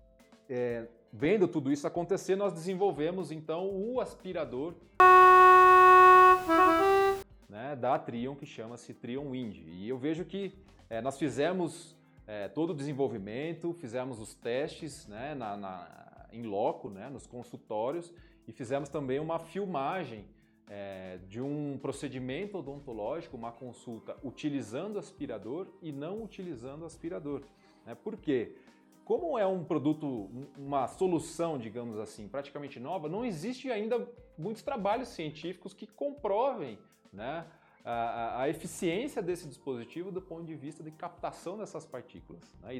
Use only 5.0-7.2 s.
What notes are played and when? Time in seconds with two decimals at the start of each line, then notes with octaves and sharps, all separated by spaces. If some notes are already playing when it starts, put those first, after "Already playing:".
Already playing: F#4
6.48 E4
6.58 F#4
6.67 E4
6.80 G4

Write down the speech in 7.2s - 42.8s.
né, da Trion que chama-se Trion Wind. E eu vejo que é, nós fizemos é, todo o desenvolvimento, fizemos os testes né, na, na, em loco, né, nos consultórios, e fizemos também uma filmagem é, de um procedimento odontológico, uma consulta utilizando aspirador e não utilizando aspirador. Né? Por quê? Como é um produto, uma solução, digamos assim, praticamente nova, não existe ainda muitos trabalhos científicos que comprovem né, a, a, eficiência desse dispositivo do ponto de vista de captação dessas partículas né, e